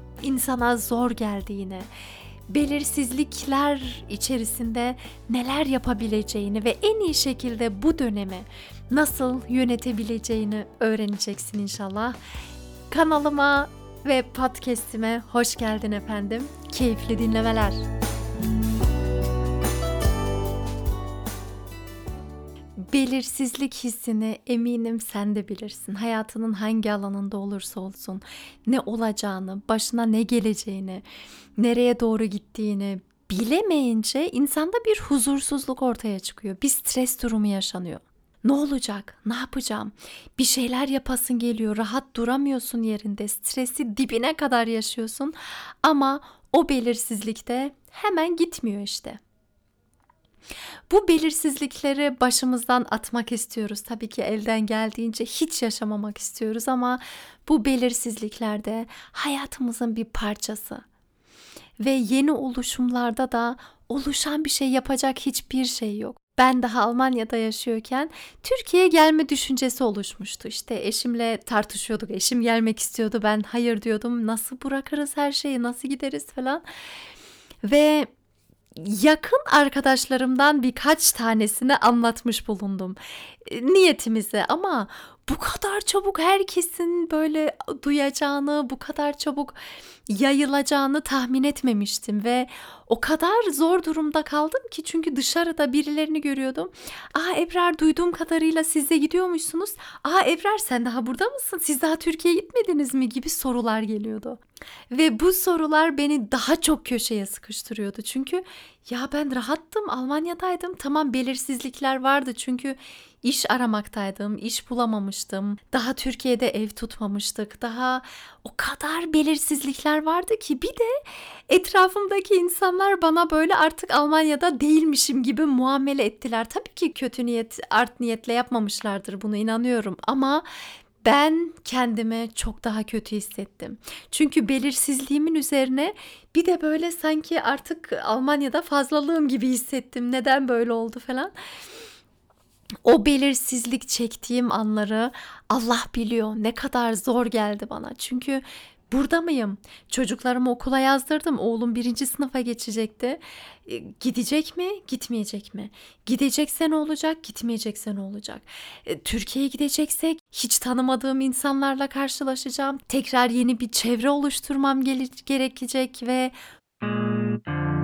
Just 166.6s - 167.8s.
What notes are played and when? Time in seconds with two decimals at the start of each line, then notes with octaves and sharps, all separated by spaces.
166.82 A#2 G#3
167.47 F2 D3 F3